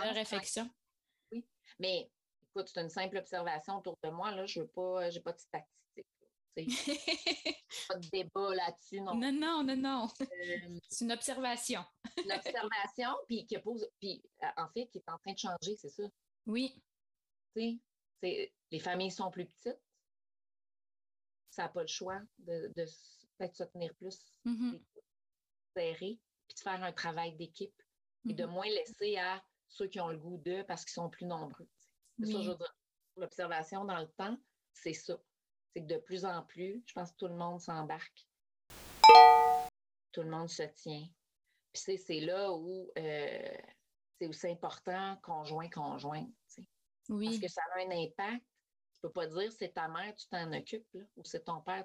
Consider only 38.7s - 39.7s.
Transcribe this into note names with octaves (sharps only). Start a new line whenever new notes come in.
A5
A#4
F#5